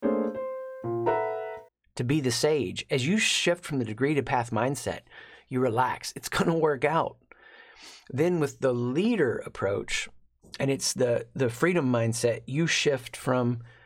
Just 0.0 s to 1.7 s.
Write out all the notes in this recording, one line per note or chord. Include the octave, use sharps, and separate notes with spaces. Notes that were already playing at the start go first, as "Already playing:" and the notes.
A3 A#3 D4 G#4 C5 C#5
C5
A#2
A4 B4 E5 F#5 A#5